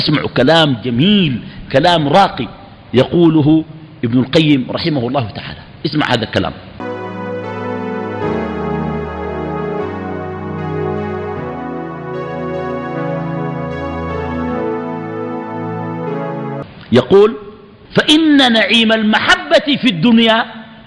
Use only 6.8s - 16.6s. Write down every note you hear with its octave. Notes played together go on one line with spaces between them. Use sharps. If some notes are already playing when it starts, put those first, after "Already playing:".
Already playing: G#2 F#3 B3 B4
A4
D#2 D#3 F#3 A3 G#4
F#2 D#3 G#3 F#4
G#4
F#4
E2 C#3 E3 B3
C#5
C#5
E2 C#3 E3 B3
C#5
A4
A2 E3 B3
C#3 E3 A3 C#4 G#4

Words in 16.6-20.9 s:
يقول فإن نعيم المحبة في الدنيا